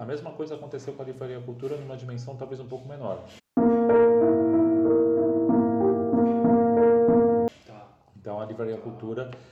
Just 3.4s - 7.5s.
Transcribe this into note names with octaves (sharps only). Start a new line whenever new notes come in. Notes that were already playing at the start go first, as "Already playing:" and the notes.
A#3
A#4
E4
E4
A#4
E4
A#3
G4
A#3
A#3
A#4
A#3